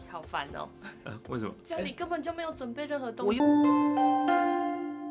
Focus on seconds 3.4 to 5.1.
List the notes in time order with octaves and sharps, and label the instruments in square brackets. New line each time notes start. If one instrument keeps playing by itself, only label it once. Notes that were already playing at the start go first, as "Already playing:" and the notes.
Already playing: [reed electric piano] D4 [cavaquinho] A5
[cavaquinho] C5
G5
F4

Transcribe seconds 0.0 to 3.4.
好烦哦。呃， 为什么？这样你根本就没有准备任何东西。